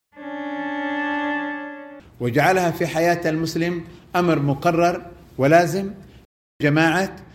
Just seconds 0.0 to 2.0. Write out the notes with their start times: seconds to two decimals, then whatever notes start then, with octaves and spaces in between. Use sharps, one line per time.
0.17 C#4 D4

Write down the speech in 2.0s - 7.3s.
وجعلها في حياة المسلم أمر مقرر ولازم. جماعة